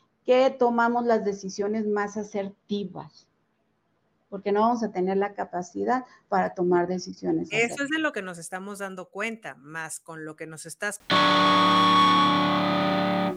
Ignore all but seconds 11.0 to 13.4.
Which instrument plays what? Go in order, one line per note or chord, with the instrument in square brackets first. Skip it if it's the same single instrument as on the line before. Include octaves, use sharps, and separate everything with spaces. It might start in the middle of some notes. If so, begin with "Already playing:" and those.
[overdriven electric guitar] F#3 D4 [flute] C#6